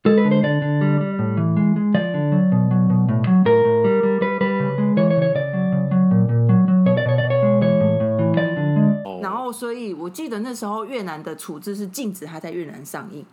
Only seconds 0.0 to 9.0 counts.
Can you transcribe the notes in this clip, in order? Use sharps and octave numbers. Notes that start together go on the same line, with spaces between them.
G#3 A4
B4
D3
C5
D3 D5
D3
G3
G3
A2
E3
G#3
G#3
F3 D5
D3
F#3
B2
F#3
B2
A2
F#3
A2 A#4
A2
G3
G3
G3 B4
G3 B4
C#3
G#3
E3 C#5
C#5
C#3
C#5
C#3 D5
F#3
C#3
F#3
A#2
A#2
F#3
F#3
B2 C#5
D5
B2 C#5
D5
B2
C#5
G#3
E3 C#5
A2
A2
E3
F3 D5
D3
G#3